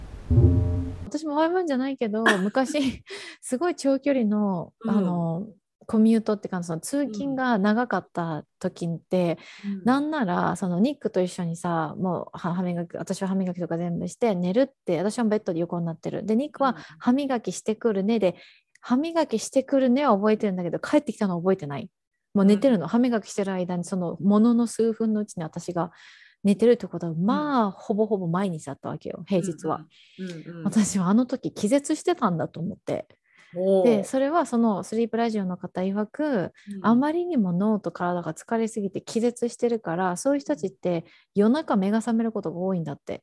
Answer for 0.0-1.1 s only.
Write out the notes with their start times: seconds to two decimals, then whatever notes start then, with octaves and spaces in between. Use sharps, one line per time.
0.30 E2
0.36 A#2
0.42 F2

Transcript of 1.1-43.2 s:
私も毎晩じゃないけど昔すごい長距離の,、うん。あのコミュートってかその通勤が長かった時って、なんならそのニックと一緒にさもうは歯磨き私は歯磨きとか全部して寝るって私はベッドで横になってる。でニックは歯磨きしてくるねで歯磨きしてくるねは覚えてるんだけど帰ってきたのは覚えてない。もう寝てるの、歯磨きしてる間にそのものの数分のうちに私が寝てるってことはまあ、ほぼほぼ毎日だったわけよ平日は、。うんうんうん、私はあの時気絶してたんだと思ってでそれはそのスリープラジオの方曰くうん。あまりにも脳と体が疲れすぎて気絶してるからそういう人たちって夜中目が覚めることが多いんだって。